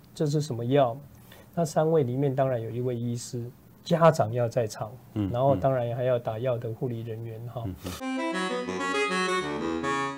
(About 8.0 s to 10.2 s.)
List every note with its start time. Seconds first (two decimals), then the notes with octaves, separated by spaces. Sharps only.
8.01 C4
8.18 E4
8.33 F#3
8.50 B3
8.67 F#2
8.79 C#4
8.94 G#4
9.10 F#3
9.28 F#4
9.42 D2
9.59 E2
9.83 C#3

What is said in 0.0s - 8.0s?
这是什么药。那三位里面当然有一位医师，家长要在场，然后当然还要打药的护理人员哈。